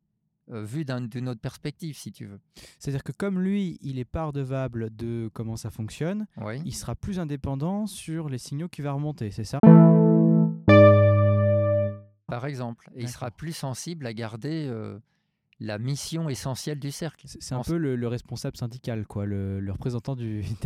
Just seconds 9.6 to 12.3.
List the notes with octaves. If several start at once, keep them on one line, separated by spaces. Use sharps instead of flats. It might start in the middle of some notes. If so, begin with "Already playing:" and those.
E3 A3
G#2 D5